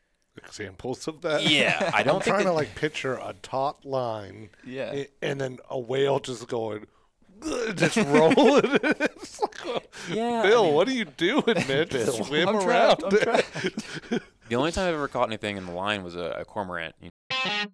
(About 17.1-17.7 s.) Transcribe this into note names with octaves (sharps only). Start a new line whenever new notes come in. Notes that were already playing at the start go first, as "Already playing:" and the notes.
C4
F#3
G#3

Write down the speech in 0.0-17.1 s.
examples of that. Yeah, I I'm don't think trying that- to like picture a taut line, Yeah. and then a whale just going, just rolling. it's like, oh, Yeah, I Bill, mean- what are you doing, man? Just swim I'm around. trapped, The only time I've ever caught anything in the line was a, a cormorant, you